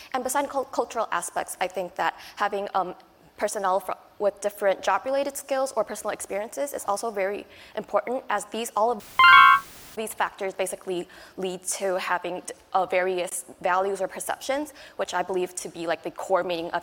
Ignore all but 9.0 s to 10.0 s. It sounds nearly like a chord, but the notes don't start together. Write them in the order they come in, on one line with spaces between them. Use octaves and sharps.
C6 F6 G6 C#6 E6